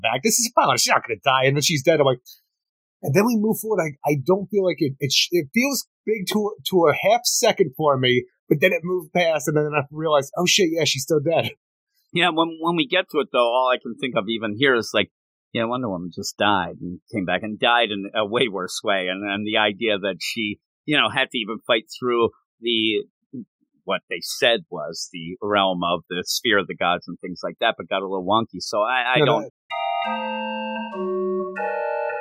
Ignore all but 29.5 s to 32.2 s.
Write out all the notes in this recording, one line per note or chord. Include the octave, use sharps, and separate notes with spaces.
E5 F5 G5 A#5 D#6
A3 C5 A5 A#5
G3 F#4
A#4 B4 D5 D#5 G#5 A5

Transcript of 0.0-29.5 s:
back. This is a pilot. She's not going to die. And then she's dead. I'm like, and then we move forward. I, I don't feel like it, it, it feels big to, to a half second for me, but then it moved past and then I realized, oh shit, yeah, she's still dead. Yeah, when when we get to it though, all I can think of even here is like, yeah, Wonder Woman just died and came back and died in a way worse way, and and the idea that she, you know, had to even fight through the what they said was the realm of the sphere of the gods and things like that, but got a little wonky. So I, I no, don't.